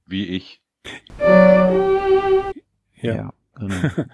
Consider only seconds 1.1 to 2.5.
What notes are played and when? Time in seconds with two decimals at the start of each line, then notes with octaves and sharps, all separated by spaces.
1.21 F#3 D5
1.70 G4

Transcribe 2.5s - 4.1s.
Ja. genau.